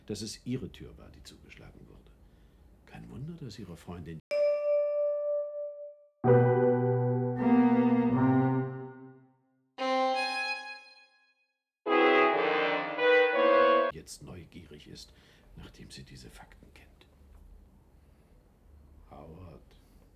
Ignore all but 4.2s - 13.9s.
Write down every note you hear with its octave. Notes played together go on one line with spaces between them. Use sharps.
D5
B2 G4 B4
A#3 B3
C3
C4
G#5
F#2 F#3 C4 E4 G#4 B4
F2 D3 D#3
D#3 B4
A#3 B3 E4 C5 C#5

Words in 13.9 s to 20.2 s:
jetzt neugierig ist, nachdem sie diese Fakten kennt. Howard,